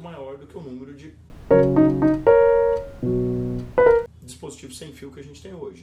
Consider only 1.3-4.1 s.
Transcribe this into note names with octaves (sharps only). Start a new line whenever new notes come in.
C#3 F#3 A#4 C#5
D#4
D#4
A#4 C#5
B2 F#3
B4
A#4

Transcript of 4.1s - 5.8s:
dispositivos sem fio que a gente tem hoje.